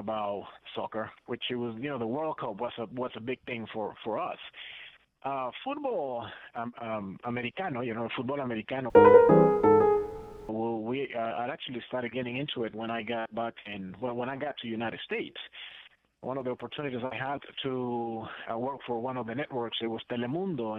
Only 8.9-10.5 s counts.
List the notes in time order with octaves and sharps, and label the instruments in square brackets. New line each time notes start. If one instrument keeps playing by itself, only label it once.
[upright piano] G#2 A#4
B4
A#4
E3 G3 C4 G#4
G#2 A4
G#4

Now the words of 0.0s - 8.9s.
about soccer, which it was, you know, the World Cup was a was a big thing for for us. Uh, football um, um, americano, you know, football americano.